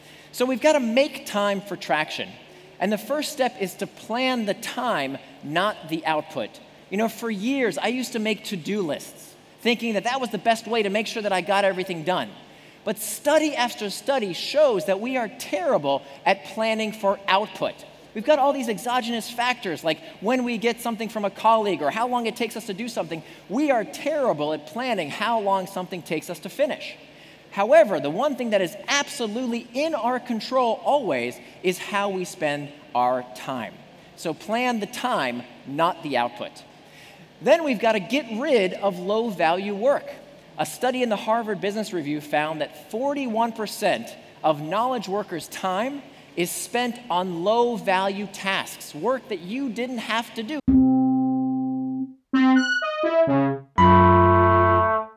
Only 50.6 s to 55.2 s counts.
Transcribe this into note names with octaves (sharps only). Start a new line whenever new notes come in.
C4
C4
F#6
D#5
E4
C#3
F#2 A3 F4 B5